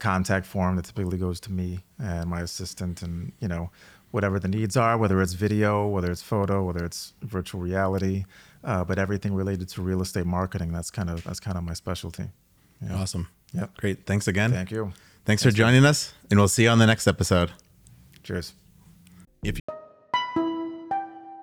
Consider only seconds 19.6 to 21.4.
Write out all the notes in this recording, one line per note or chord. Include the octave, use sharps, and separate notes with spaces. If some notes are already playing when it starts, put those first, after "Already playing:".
D#5
B5
E4
G5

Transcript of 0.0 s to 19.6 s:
contact form that typically goes to me and my assistant, and you know whatever the needs are, whether it's video, whether it's photo, whether it's virtual reality, uh, but everything related to real estate marketing. That's kind of that's kind of my specialty. Yeah. Awesome. Yep. Great. Thanks again. Thank you. Thanks for joining us, and we'll see you on the next episode. Cheers. If